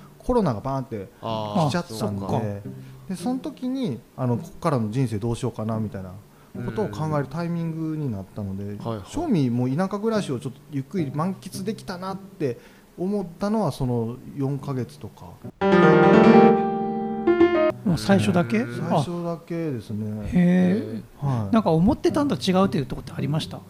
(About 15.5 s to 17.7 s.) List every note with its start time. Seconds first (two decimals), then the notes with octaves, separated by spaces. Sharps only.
15.61 G3
15.72 F3
15.82 D#3
15.93 F3
16.03 G3
16.13 A3
16.24 A#3
16.34 G4
17.27 F4
17.40 F4
17.55 D#4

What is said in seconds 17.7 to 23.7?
最初だけ？うん最あ初だけですね。へえはい、なんか思ってたんと違うっていうところってありました？